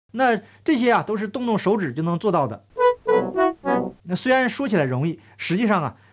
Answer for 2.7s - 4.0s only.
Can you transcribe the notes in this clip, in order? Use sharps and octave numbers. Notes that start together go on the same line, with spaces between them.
A4 B4
C2 B2 F#3 A4 B4
E4 F#4
C2 B2 F#3 B3 C#4